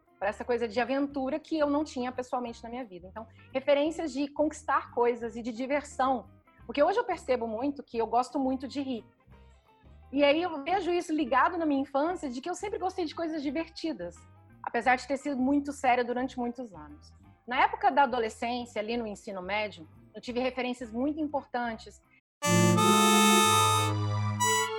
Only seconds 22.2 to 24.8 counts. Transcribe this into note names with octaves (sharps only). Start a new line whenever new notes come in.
A2 F3 D4
G#3 F4 F#4 A4 D#6
G#2 B5 D6
A4 B5 C#6 F6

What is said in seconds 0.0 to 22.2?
para essa coisa de aventura que eu não tinha pessoalmente na minha vida. Então, referências de conquistar coisas e de diversão. Porque hoje eu percebo muito que eu gosto muito de rir. E aí eu vejo isso ligado na minha infância de que eu sempre gostei de coisas divertidas, apesar de ter sido muito séria durante muitos anos. Na época da adolescência, ali no ensino médio, eu tive referências muito importantes